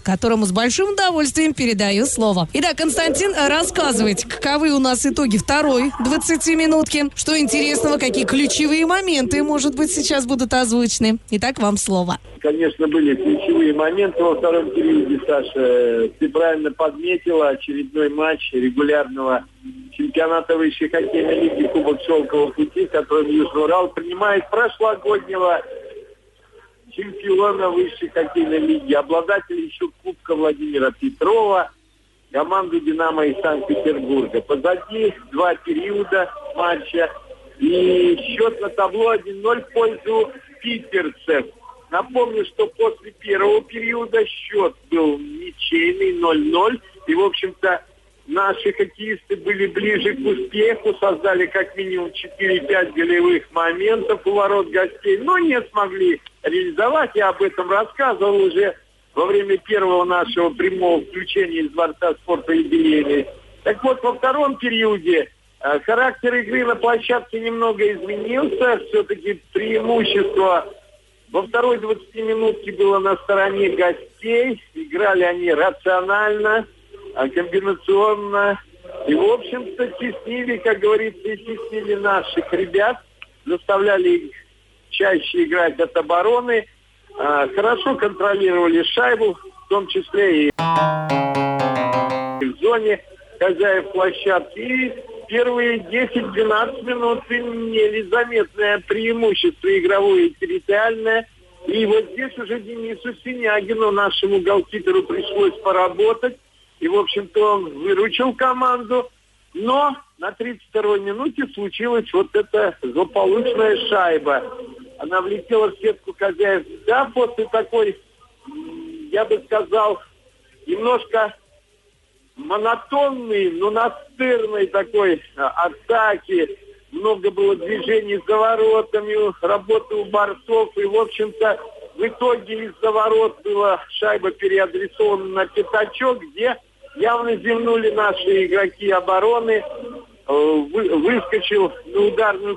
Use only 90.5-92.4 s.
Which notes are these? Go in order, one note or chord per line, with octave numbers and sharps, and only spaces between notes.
E3
D#3
C#3
C#3
C3
B2
C3
C3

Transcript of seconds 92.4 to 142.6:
и в зоне хозяев площадки. И первые 10-12 минут имели заметное преимущество игровое и территориальное. И вот здесь уже Денису Синягину, нашему голкиперу, пришлось поработать. И, в общем-то, он выручил команду. Но на 32-й минуте случилась вот эта злополучная шайба. Она влетела в сетку хозяев. Да, после такой, я бы сказал, немножко монотонный, но настырной такой а, атаки. Много было движений за воротами, работы у борцов. И, в общем-то, в итоге из-за ворот была шайба переадресована на пятачок, где явно земнули наши игроки обороны. Э, выскочил на ударную